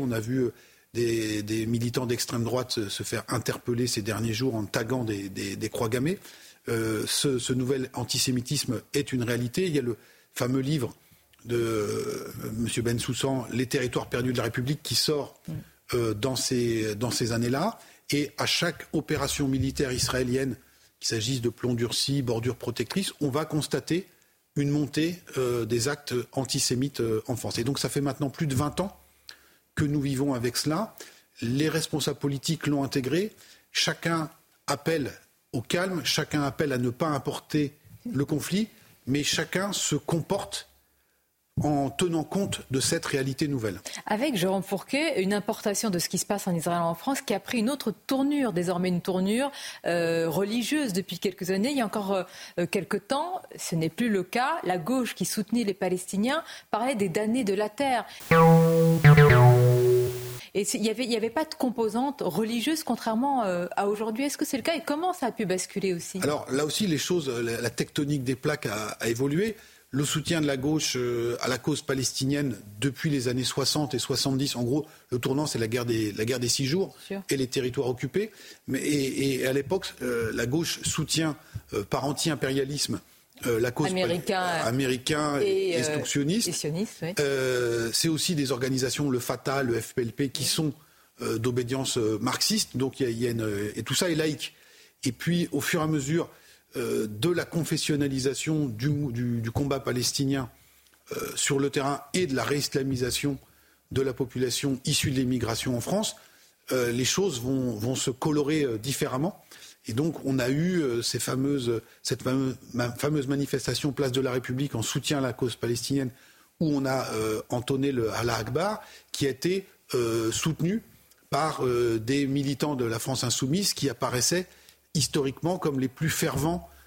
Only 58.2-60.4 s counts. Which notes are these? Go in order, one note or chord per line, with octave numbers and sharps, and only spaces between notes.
E3
D3
D3
B2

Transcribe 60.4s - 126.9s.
Et il n'y avait, y avait pas de composante religieuse contrairement euh, à aujourd'hui. Est-ce que c'est le cas? Et comment ça a pu basculer aussi? Alors là aussi, les choses, la, tectonique des plaques a évolué le soutien de la gauche euh, à la cause palestinienne depuis les années 60 et 70. En gros, le tournant, c'est la guerre des, la guerre des six jours et les territoires occupés. Mais, et, à l'époque, euh, la gauche soutient euh, par anti-impérialisme la cause américain, et, et c'est aussi des organisations, le Fatah, le FPLP, qui sont d'obédience marxiste. Donc il y a, et tout ça est laïque. Et puis, au fur et à mesure euh, de la confessionnalisation du, combat palestinien euh, sur le terrain et de la réislamisation de la population issue de l'immigration en France, euh, les choses vont, se colorer différemment. Et donc, on a eu cette fameuse manifestation Place de la République en soutien à la cause palestinienne, où on a entonné le Allah Akbar, qui a été soutenu par des militants de la France insoumise qui apparaissaient historiquement comme les plus fervents